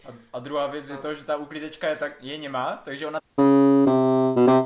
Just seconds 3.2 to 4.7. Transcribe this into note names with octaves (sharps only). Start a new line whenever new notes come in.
C#3
C3
B2
C3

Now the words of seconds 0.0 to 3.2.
A, a druhá věc je to, že ta uklízečka je, tak, je němá, takže ona